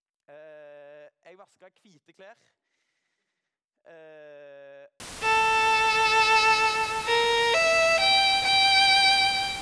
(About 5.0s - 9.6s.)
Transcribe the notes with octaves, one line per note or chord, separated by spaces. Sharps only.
A4
A#4
E5
G5
G5